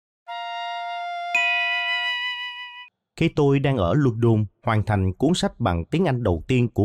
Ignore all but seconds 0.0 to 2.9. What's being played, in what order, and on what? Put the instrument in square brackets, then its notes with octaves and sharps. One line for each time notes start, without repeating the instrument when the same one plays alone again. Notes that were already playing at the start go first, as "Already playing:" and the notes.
[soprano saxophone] F5 [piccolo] A#5
[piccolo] B5 [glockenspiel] D#7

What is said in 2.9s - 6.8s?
khi tôi đang ở London hoàn thành cuốn sách bằng tiếng Anh đầu tiên của